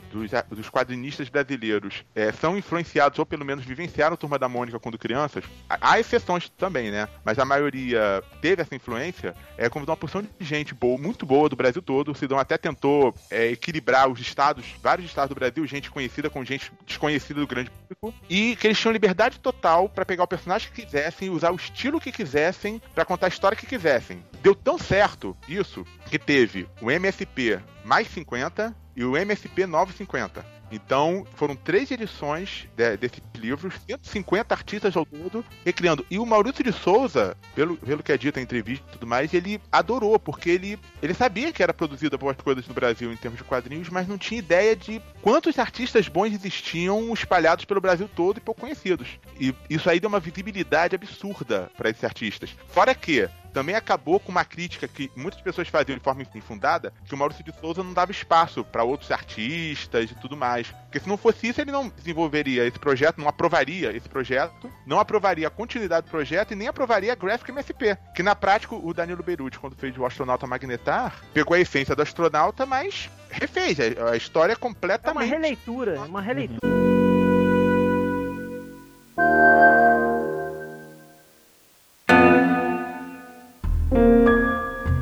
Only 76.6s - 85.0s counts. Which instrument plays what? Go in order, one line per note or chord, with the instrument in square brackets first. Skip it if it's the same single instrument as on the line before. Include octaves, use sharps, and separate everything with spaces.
[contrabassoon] F#1 [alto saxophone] B4
[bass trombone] D#2 [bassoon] F4 [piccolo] G6
[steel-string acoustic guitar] F2 [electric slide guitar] B3
[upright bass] D#1
[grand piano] A#3 C4
[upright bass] C4 [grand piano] D6 G#6
[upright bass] E2 B2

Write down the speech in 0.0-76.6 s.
dos, dos quadrinistas brasileiros é, são influenciados ou pelo menos vivenciaram Turma da Mônica quando crianças. Há- exceções também, né? Mas a maioria teve essa influência. É, convidou uma porção de gente boa, muito boa do Brasil todo. O Sidão até tentou é, equilibrar os estados, vários estados do Brasil, gente conhecida com gente desconhecida do grande público. E que eles tinham liberdade total pra pegar o personagem que quisessem, usar o estilo que quisessem, pra contar a história que quisessem. Deu tão certo isso que teve o MSP mais 50 e o MSP 950. Então, foram três edições de, desses livros, 150 artistas ao todo, recriando. E o Maurício de Souza, pelo, pelo que é dito em entrevista e tudo mais, ele adorou, porque ele, ele sabia que era produzida boas coisas no Brasil em termos de quadrinhos, mas não tinha ideia de quantos artistas bons existiam espalhados pelo Brasil todo e pouco conhecidos. E isso aí deu uma visibilidade absurda para esses artistas. Fora que também acabou com uma crítica que muitas pessoas faziam de forma infundada, que o Maurício de Souza não dava espaço para outros artistas e tudo mais. Porque se não fosse isso, ele não desenvolveria esse projeto, não aprovaria esse projeto, não aprovaria a continuidade do projeto e nem aprovaria a Graphic MSP. Que na prática, o Danilo Beruti, quando fez o Astronauta Magnetar, pegou a essência do astronauta, mas refez a, história É uma completamente. releitura, uma releitura